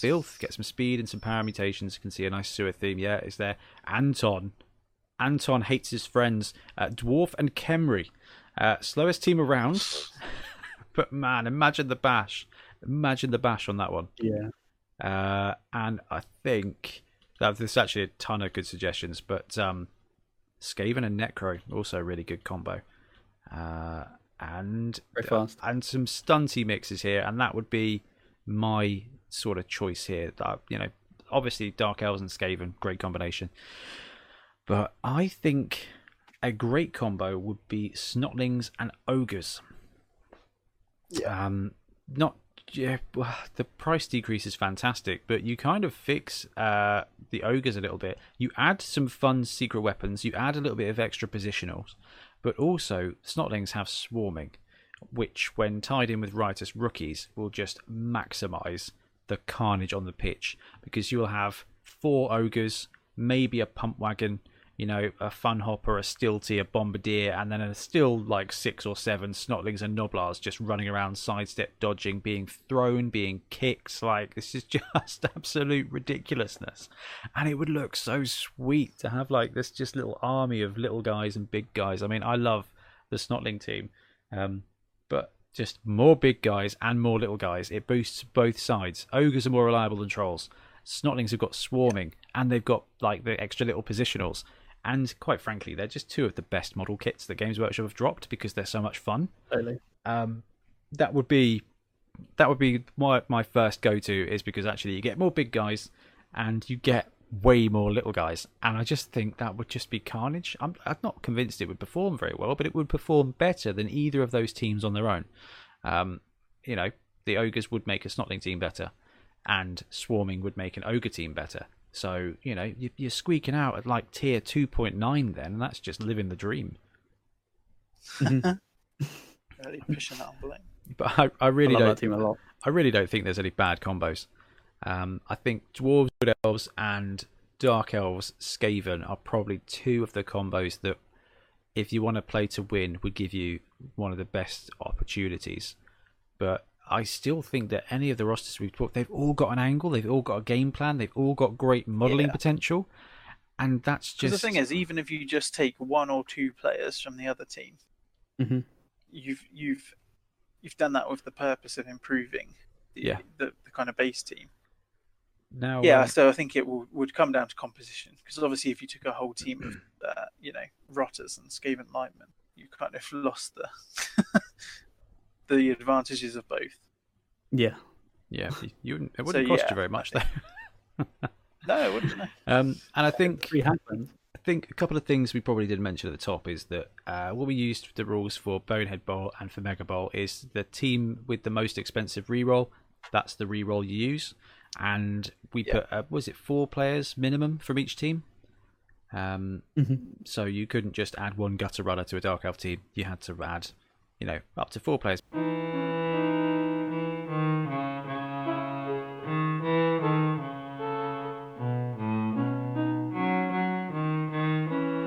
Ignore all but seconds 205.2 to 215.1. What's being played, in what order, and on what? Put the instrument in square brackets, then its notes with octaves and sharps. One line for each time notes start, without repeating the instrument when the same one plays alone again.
[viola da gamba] E3 [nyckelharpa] D#4
[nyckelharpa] C#4
D#4
[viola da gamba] E3
D#3
C#3
C#3
[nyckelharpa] E4
G#4
[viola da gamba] D#3
E3
[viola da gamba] D#3 [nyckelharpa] A4
[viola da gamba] C#3
[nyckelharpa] A4
[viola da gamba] B2
A2
[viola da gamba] B2 [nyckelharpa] C#4
[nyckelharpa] D#4
[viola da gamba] F#3 [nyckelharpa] C#4
[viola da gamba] F#3
D#3
D#3
[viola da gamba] E3 [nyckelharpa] C#4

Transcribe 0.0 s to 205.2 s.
Filth, get some speed and some power mutations. You can see a nice sewer theme. Yeah, is there. Anton. Anton hates his friends. Uh, Dwarf and Khemri. Uh, slowest team around. but man, imagine the bash. Imagine the bash on that one. Yeah. Uh, and I think that there's actually a ton of good suggestions, but um, Skaven and Necro also a really good combo. Uh, and Very fast. and some stunty mixes here, and that would be my sort of choice here. That you know, obviously Dark Elves and Skaven, great combination, but I think a great combo would be Snotlings and Ogres. Yeah. Um, not yeah, well, the price decrease is fantastic, but you kind of fix uh, the ogres a little bit. You add some fun secret weapons. You add a little bit of extra positionals, but also snotlings have swarming, which, when tied in with riotous rookies, will just maximize the carnage on the pitch because you will have four ogres, maybe a pump wagon, you know, a fun hopper, a stilty, a bombardier, and then a still like six or seven snotlings and noblars just running around, sidestep, dodging, being thrown, being kicked. Like this is just absolute ridiculousness, and it would look so sweet to have like this just little army of little guys and big guys. I mean, I love the snotling team, um, but just more big guys and more little guys. It boosts both sides. Ogres are more reliable than trolls. Snotlings have got swarming, and they've got like the extra little positionals. And quite frankly, they're just two of the best model kits that Games Workshop have dropped because they're so much fun. Totally. Um, that would be that would be my my first go to is because actually you get more big guys and you get way more little guys, and I just think that would just be carnage. I'm I'm not convinced it would perform very well, but it would perform better than either of those teams on their own. Um, you know, the ogres would make a snotling team better, and swarming would make an ogre team better. So you know you- you're squeaking out at like tier two point nine then, and that's just living the dream. Really pushing that envelope. But I, I I really love don't that team a lot. I really don't think there's any bad combos. Um, I think dwarves, wood elves, and dark elves, Skaven are probably two of the combos that, if you want to play to win, would give you one of the best opportunities. But I still think that any of the rosters we've put, they've all got an angle, they've all got a game plan, they've all got great modelling Yeah. potential, and that's just the thing is, even if you just take one or two players from the other team, Mhm. you've you've you've done that with the purpose of improving the, Yeah. the, the kind of base team. now. yeah, um, so I think it will, would come down to composition because obviously, if you took a whole team of uh, you know rotters and Skaven lightmen, you kind of lost the the advantages of both. Yeah. yeah, you, you wouldn't, it wouldn't So, cost yeah, you very much though. No, it wouldn't. it? Um, and I think Three happens. I think a couple of things we probably didn't mention at the top is that uh, what we used the rules for Bonehead Bowl and for Mega Bowl is the team with the most expensive reroll. That's the reroll you use, and we Yeah. put uh, was it four players minimum from each team. Um, Mhm. so you couldn't just add one gutter runner to a Dark Elf team. You had to add, you know, up to four players.